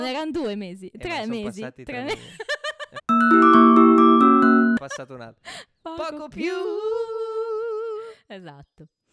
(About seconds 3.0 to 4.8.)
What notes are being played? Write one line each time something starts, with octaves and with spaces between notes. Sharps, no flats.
A#3 E6
F#6
E4 G4 E6
D6
A#3 C#6
E4 G4 E6
A#3 D6
C#4 F#4 E6
A#3 F#6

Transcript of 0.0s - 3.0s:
non erano due mesi, Eh, tre mesi. passati tre tre mesi. mesi. È